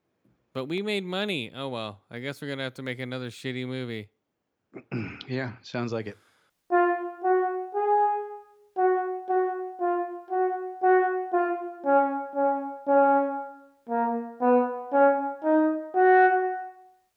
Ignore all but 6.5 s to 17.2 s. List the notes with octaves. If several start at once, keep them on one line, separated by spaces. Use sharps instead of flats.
F4
F#4
G#4
F#4
F#4
F4
F#4
F#4
F4
C#4
C#4
C#4
A#3
B3
C#4
D#4
F#4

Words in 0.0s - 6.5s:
But we made money. Oh well. I guess we're gonna have to make another shitty movie. Yeah, sounds like it.